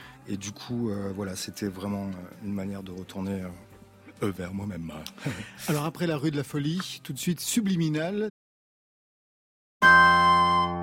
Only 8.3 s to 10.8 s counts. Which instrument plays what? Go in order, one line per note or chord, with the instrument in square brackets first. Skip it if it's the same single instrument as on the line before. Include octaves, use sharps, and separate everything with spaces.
[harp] F2 G6 [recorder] C6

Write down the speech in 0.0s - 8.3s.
et du coup euh, voilà c'était vraiment une manière de retourner euh, vers moi-même Alors après la rue de la folie, tout de suite Subliminal.